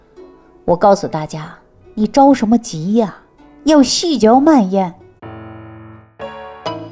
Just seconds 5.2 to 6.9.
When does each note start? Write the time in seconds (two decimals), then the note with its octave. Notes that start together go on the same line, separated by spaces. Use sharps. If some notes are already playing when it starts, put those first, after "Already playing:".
5.22 F1 A2
6.19 D2 A4 C#5 A#5
6.66 A1 D#3 E4 B5 D#7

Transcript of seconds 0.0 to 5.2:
我告诉大家，你着什么急呀？要细嚼慢咽，